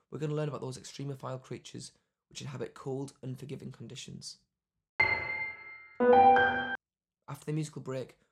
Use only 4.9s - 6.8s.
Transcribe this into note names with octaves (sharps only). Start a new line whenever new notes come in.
C7
B3
G5
G6